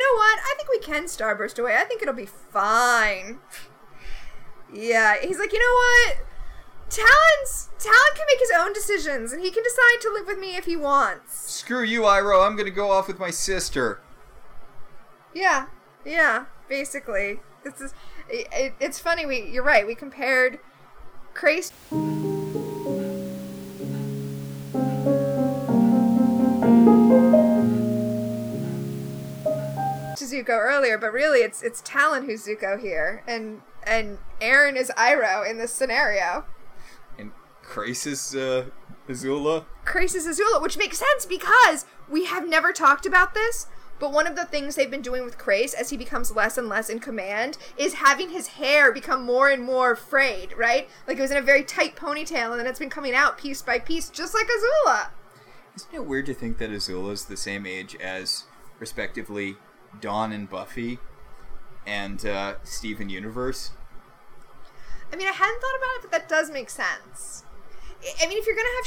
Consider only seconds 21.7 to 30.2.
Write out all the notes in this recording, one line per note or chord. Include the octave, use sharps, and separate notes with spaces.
C3 D#3 G#3 D#4
G4
G#4
C3 G3 C#4
C#3 G#3
C#3 G#3 C4
C#4
C4
C3 G3 A#3
C4
C4
C4
C3 F3 G#3 A#3
G#4
C5
D#5
A#2 G#3
C#3 F3 G#3
C#3 G#3 D#5
G5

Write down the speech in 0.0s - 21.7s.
know what? I think we can starburst away. I think it'll be fine. Yeah, he's like, you know what? Talyn's Talyn can make his own decisions, and he can decide to live with me if he wants. Screw you, Iroh. I'm gonna go off with my sister. Yeah, yeah, basically. This is. It, it- it's funny. We you're right. We compared Crais